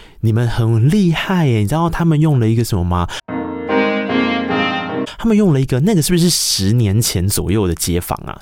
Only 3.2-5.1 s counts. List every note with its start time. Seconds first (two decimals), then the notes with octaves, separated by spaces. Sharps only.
3.28 F2 D#3 A#3
3.69 D#3 G3 G#3 C4 G4 A#4
4.08 F2 D#3 G#3 A#3 C4 F4
4.49 G2 F3 G#3 C4 D#4 G#4
4.89 C3 D#3 G3